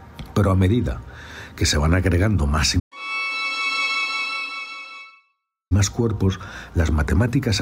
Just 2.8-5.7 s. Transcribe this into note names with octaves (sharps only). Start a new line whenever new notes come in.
C#6 E6